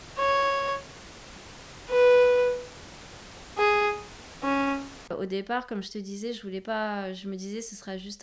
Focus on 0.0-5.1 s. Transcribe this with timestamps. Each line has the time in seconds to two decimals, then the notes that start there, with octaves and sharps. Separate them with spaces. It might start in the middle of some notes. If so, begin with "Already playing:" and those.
0.18 C#5
1.89 B4
3.58 G#4
4.43 C#4